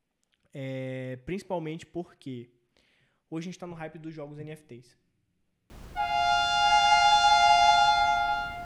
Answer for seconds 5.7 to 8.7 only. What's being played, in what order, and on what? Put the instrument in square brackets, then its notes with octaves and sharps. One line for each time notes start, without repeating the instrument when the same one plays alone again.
[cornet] F5 [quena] G#5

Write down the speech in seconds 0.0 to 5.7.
É, principalmente porque hoje a gente está no hype dos jogos NFTs.